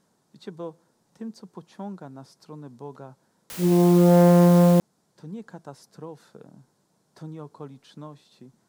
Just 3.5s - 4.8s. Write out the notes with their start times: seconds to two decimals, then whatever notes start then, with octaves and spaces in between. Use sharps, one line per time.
3.60 F3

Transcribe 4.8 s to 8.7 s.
to nie katastrofy, to nie okoliczności,